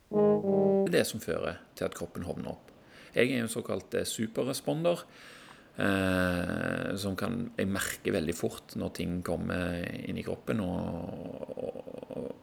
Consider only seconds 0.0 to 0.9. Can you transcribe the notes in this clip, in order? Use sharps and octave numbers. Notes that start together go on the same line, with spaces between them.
G#2 D#3 G#3
G#2 D#3 G3